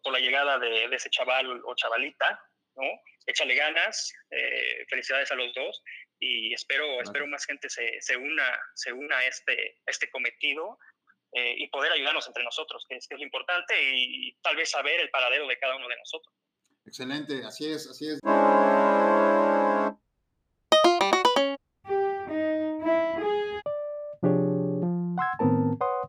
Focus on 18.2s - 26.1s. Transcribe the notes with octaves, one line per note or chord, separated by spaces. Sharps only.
G#3 C#4 D4 E4 C5 C#5
D#5
F4
G3
F#4
B4
C#4
G4
D#4
E4
G#4
D5
C3 F3 D4 G4 G#4 C#5
F3
F#5 C6 E6 G#6
A2 D#3 B3 C4 A#4 A5
B4 C#5 F#5 C6 D#6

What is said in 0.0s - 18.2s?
por, la llegada de, ese chaval o chavalita, ¿no? Échale ganas, eh, felicidades a los dos y espero, espero más gente se, se, una, se una a este, este cometido y poder ayudarnos entre nosotros, que es, que es lo importante y tal vez saber el paradero de cada uno de nosotros. Excelente, así es, así es,